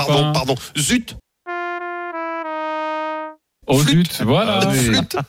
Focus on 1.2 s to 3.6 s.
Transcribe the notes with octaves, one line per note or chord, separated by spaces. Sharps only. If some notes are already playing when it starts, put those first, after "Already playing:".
F4
F4
E4
D#4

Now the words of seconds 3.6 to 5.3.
Oh flûte. zut, voilà. Euh, flûte.